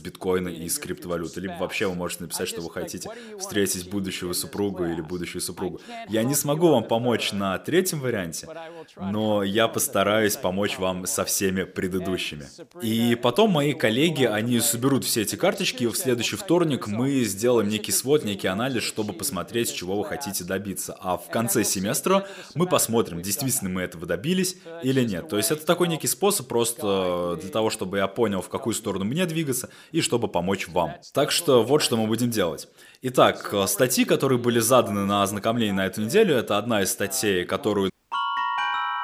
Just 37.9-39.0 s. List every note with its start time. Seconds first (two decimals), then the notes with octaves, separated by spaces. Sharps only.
38.12 A#5 B5 C#6 F6 F#7
38.37 A#5 B5 C#6 A#6
38.58 G#5 B5 F#6 G6 D7 F#7
38.74 E6